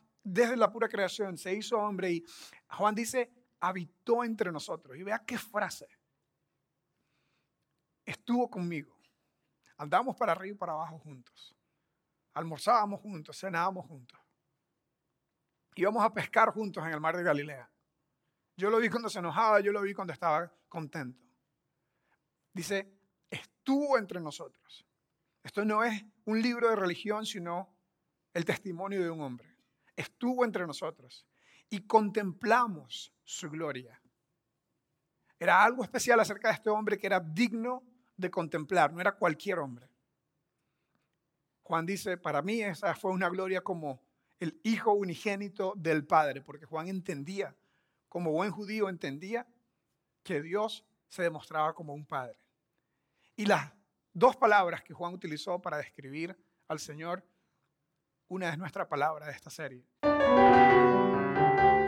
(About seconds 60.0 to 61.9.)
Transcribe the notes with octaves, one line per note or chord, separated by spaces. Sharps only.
D4 D5
C#5
B3
G4
C#3 F#4
G4
B3 F#4
G3
C#3
D3 G4
D2 G4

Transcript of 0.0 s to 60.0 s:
desde la pura creación, se hizo hombre y Juan dice, habitó entre nosotros. Y vea qué frase. Estuvo conmigo Andábamos para arriba y para abajo juntos. Almorzábamos juntos, cenábamos juntos. Íbamos a pescar juntos en el mar de Galilea. Yo lo vi cuando se enojaba, yo lo vi cuando estaba contento. Dice, estuvo entre nosotros. Esto no es un libro de religión, sino el testimonio de un hombre. Estuvo entre nosotros y contemplamos su gloria. Era algo especial acerca de este hombre que era digno de contemplar, no era cualquier hombre. Juan dice, para mí esa fue una gloria como el hijo unigénito del Padre, porque Juan entendía, como buen judío entendía, que Dios se demostraba como un Padre. Y las dos palabras que Juan utilizó para describir al Señor, una es nuestra palabra de esta serie,